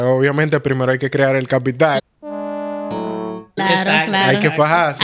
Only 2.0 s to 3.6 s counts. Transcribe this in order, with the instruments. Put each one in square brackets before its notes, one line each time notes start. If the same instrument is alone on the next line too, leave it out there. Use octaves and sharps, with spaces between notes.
[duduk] G#3 [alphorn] D4
[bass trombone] A2 [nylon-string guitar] F#3